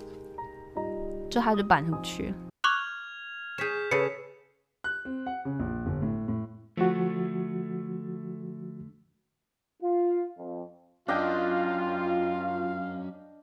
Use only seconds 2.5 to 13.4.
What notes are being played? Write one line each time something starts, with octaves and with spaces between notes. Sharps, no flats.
C#6 D6 F6 F#6 G#6 F7
G#4 C#5 G6 B6 E7
C#3 G#4 A4 B4 C#5 C#7
F#6
C4
F#5
C#3
A#1
G1
A2
A2
D3 F3 A3 F#4
F4
F2
F#3 C#4 D4 F4 D#5 F5 G5